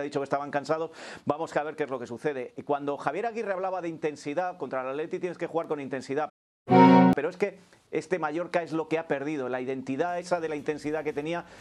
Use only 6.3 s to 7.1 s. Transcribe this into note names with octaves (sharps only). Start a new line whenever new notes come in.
C3 F#3 C4 F#4 A#4